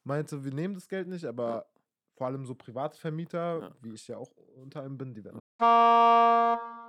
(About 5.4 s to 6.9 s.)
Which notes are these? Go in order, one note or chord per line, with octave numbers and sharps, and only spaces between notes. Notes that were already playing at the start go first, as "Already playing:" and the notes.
A#3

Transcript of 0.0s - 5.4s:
meinte, wir nehmen das Geld nicht, aber Ja. vor allem so private Vermieter, Ja. wie ich ja auch unter einem bin, die werden Ja.